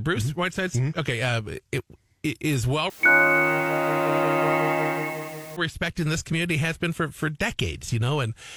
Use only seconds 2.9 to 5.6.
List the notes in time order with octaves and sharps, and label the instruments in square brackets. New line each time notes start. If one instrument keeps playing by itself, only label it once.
[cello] D#3 [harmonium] C#4 D#4 F4 [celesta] F#6 C#7